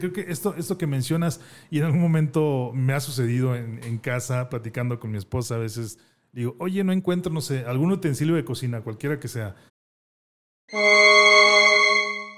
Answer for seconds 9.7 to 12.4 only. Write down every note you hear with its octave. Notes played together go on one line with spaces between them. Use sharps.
G#3 C#6 C7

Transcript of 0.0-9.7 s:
Creo que esto, esto que mencionas, y en algún momento me ha sucedido en, casa, platicando con mi esposa, a veces digo, oye, no encuentro, no sé, algún utensilio de cocina, cualquiera que sea.